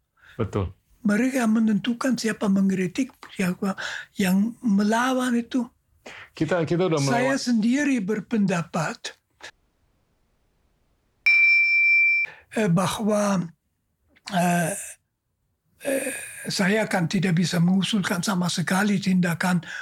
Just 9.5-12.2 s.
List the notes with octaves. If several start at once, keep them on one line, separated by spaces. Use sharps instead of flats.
D7